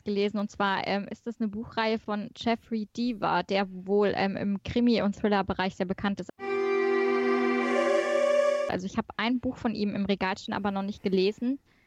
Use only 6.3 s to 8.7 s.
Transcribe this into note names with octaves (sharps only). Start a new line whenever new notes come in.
B3 F4 G4
C#5 D5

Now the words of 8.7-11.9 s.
Also ich habe ein Buch von ihm im Regal stehen, aber noch nicht gelesen